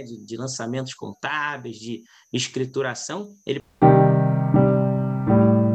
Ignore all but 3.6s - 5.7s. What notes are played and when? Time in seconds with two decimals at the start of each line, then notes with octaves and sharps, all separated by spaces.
3.82 C3 D#3 G3 G4
4.54 C3 G3
5.27 A2 G3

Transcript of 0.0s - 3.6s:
de, de, lançamentos contábeis, de escrituração, ele